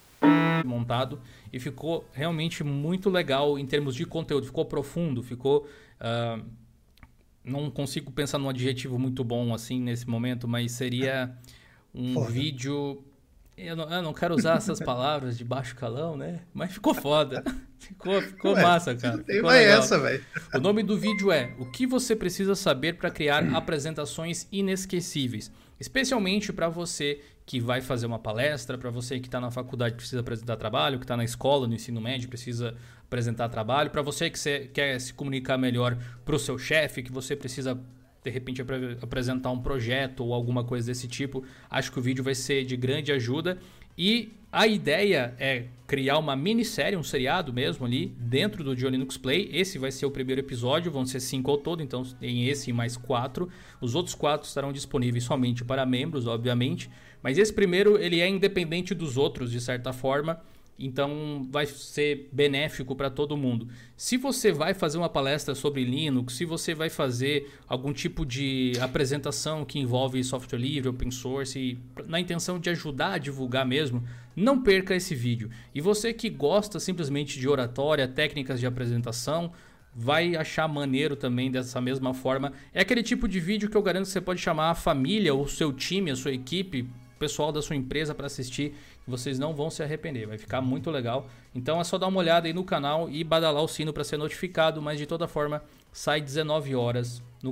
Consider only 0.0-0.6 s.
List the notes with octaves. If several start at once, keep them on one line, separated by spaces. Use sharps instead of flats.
E3 D4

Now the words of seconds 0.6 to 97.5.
montado e ficou realmente muito legal em termos de conteúdo. Ficou profundo, ficou. Uh, não consigo pensar num adjetivo muito bom assim nesse momento, mas seria um Foda. vídeo eu não, eu não, quero usar essas palavras de baixo calão, né? Mas ficou foda. Ficou, ficou Ué, massa, cara. Tem mais essa, velho. O nome do vídeo é O que você precisa saber para criar apresentações inesquecíveis. Especialmente para você que vai fazer uma palestra, para você que está na faculdade precisa apresentar trabalho, que está na escola, no ensino médio precisa apresentar trabalho, para você que quer se comunicar melhor para o seu chefe, que você precisa de repente apresentar um projeto ou alguma coisa desse tipo, acho que o vídeo vai ser de grande ajuda. E a ideia é criar uma minissérie, um seriado mesmo ali, dentro do Johnny Linux Play. Esse vai ser o primeiro episódio, vão ser cinco ao todo, então tem esse e mais quatro. Os outros quatro estarão disponíveis somente para membros, obviamente. Mas esse primeiro, ele é independente dos outros, de certa forma. Então vai ser benéfico para todo mundo. Se você vai fazer uma palestra sobre Linux, se você vai fazer algum tipo de apresentação que envolve software livre, open source, na intenção de ajudar a divulgar mesmo, não perca esse vídeo. E você que gosta simplesmente de oratória, técnicas de apresentação, vai achar maneiro também dessa mesma forma. É aquele tipo de vídeo que eu garanto que você pode chamar a família, o seu time, a sua equipe, pessoal da sua empresa para assistir vocês não vão se arrepender, vai ficar muito legal. Então é só dar uma olhada aí no canal e badalar o sino para ser notificado, mas de toda forma sai 19 horas no